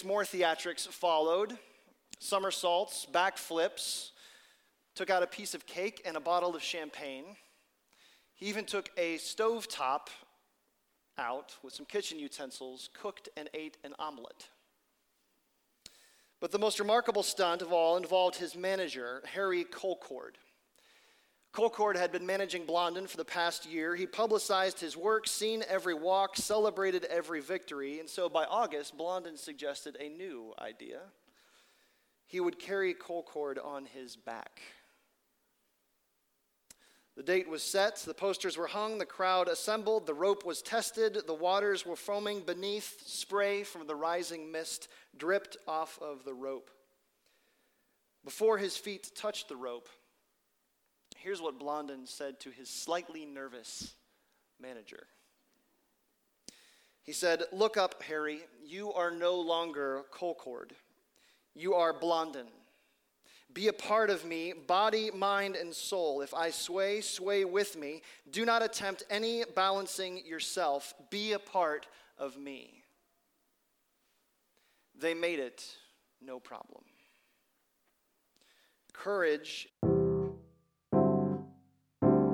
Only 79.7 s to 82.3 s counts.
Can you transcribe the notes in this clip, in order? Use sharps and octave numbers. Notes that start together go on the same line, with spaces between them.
E2 C3 G3
G2 D3 F#3 C4 E4
D2 D3 G3 C4 E4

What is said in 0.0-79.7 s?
more theatrics followed somersaults, backflips, took out a piece of cake and a bottle of champagne. He even took a stove top out with some kitchen utensils, cooked and ate an omelet. But the most remarkable stunt of all involved his manager, Harry Colcord. Colcord had been managing Blondin for the past year. He publicized his work, seen every walk, celebrated every victory, and so by August, Blondin suggested a new idea. He would carry Colcord on his back. The date was set, the posters were hung, the crowd assembled, the rope was tested, the waters were foaming beneath, spray from the rising mist dripped off of the rope. Before his feet touched the rope, here's what Blondin said to his slightly nervous manager. He said, Look up, Harry. You are no longer Colcord. You are Blondin. Be a part of me, body, mind, and soul. If I sway, sway with me. Do not attempt any balancing yourself. Be a part of me. They made it no problem. Courage